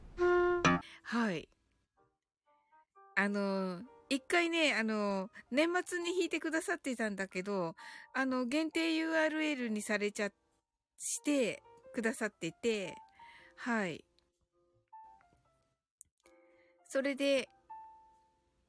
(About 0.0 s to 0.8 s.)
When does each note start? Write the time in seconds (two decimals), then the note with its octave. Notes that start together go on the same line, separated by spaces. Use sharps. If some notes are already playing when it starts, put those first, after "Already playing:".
0.19 F4
0.65 F2